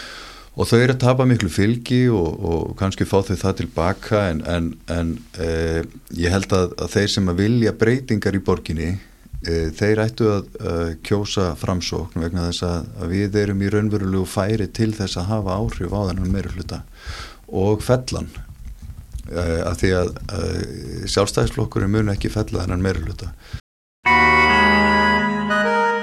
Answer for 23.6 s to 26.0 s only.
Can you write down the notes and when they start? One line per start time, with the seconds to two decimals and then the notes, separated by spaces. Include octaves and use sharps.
24.06 D#2 F#4 B5
24.50 G#3
25.50 D#5 F#6
25.64 A#4